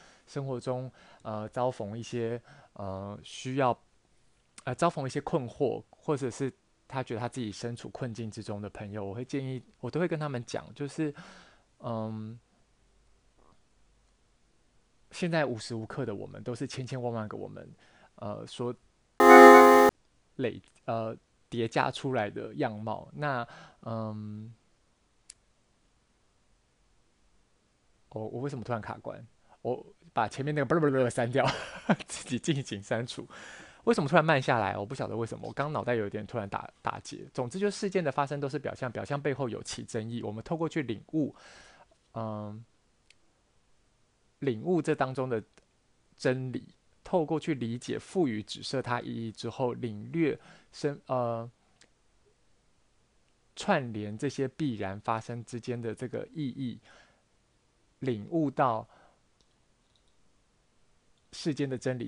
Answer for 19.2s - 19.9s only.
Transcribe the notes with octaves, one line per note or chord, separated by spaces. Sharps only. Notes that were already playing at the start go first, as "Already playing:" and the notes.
Already playing: C4 F4 G#4
F#5
F#5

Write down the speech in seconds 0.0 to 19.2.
生活中呃遭逢一些呃需要呃遭逢一些困惑，或者是。他觉得他自己身处困境之中的朋友，我会建议，我都会跟他们讲，就是，嗯，现在无时无刻的我们都是千千万万个我们，呃，说